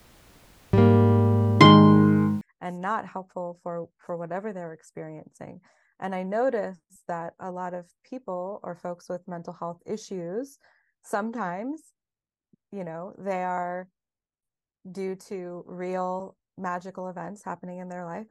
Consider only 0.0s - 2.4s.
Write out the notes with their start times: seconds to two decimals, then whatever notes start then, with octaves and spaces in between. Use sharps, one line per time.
0.73 G#2 G3 A#3
1.61 D#3 G#3 C6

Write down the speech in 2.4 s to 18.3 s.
and not helpful for for whatever they're experiencing and I noticed that a lot of people or folks with mental health issues, sometimes, you know, they are due to real magical events happening in their life.